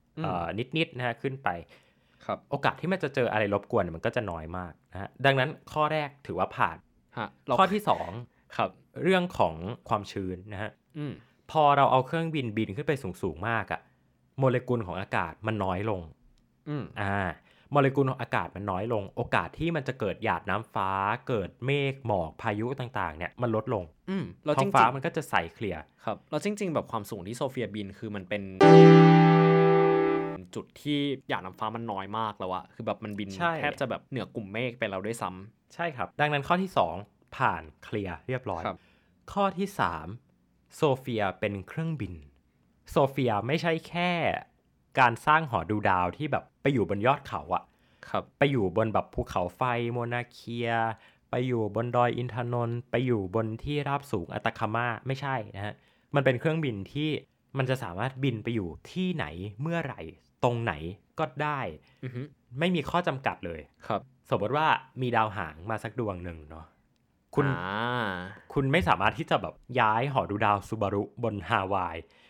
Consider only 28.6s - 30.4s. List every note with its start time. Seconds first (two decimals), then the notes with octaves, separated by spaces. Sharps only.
28.61 E3 D4 G4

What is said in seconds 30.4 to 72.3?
จุดที่หยาดน้ำฟ้ามันน้อยมากแล้วอะคือแบบมันบินใช่แทบจะแบบเหนือกลุ่มเมฆไปแล้วด้วยซ้ำใช่ครับ ดังนั้นข้อที่ 2 ผ่านเคลียร์เรียบร้อยครับ ข้อที่ 3โซเฟียเป็นเครื่องบิน โซเฟียไม่ใช่แค่การสร้างหอดูดาวที่แบบไปอยู่บนยอดเขาอะครับไปอยู่บนแบบภูเขาไฟเมานาเคอาไปอยู่บนดอยอินทนนท์ไปอยู่บนที่ราบสูงอัตาคามาไม่ใช่นะฮะมันเป็นเครื่องบินที่มันจะสามารถบินไปอยู่ที่ไหนเมื่อไหร่ตรงไหนก็ได้อือฮึไม่มีข้อจำกัดเลยครับ สมมติว่ามีดาวหางมาสักดวงหนึ่งเนาะคุณอ่าคุณไม่สามารถที่จะแบบย้ายหอดูดาวซูบารุบนฮาวาย